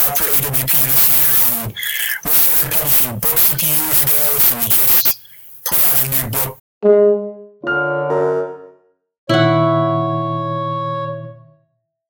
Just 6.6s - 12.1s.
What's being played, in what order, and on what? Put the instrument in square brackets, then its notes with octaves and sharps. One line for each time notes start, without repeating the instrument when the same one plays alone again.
[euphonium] G#3
[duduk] D3 [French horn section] C#4 A#4 C#5 [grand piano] F4 F6
[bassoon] F#2 [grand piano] A#5
[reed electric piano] A#2 D#3 [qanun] E4 F#5 [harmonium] C#5